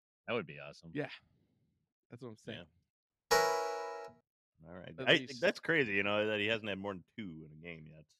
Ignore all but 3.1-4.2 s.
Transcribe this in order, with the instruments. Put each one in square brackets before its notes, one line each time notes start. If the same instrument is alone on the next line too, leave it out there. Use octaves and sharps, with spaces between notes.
[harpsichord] C#4 E4 A#4 B4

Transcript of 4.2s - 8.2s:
All right, I, that's crazy. You know that he hasn't had more than two in a game yet.